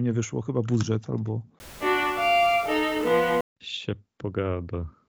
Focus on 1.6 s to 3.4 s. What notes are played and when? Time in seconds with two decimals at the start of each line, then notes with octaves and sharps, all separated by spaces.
1.81 D4 F#4
2.15 F5 D6
2.65 D#4 A4
3.03 F3 B3